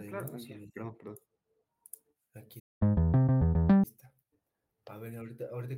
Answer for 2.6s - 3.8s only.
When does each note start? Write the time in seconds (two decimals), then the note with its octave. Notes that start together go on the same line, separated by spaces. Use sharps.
2.82 G#2
2.97 E2
3.14 C3
3.29 C3
3.41 E2
3.55 E2
3.69 G3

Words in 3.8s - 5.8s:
está. A ver, ahorita, ahorita